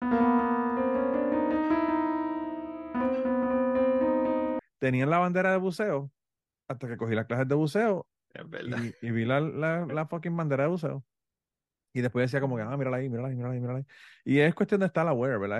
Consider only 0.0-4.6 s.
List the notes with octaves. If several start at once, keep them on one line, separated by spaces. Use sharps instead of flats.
B3
A#3
B3
B3
C4
C#4
D4
D#4
D#4
E4
D#4
B3
C4
B3
B3
C4
C4
D#4
D#4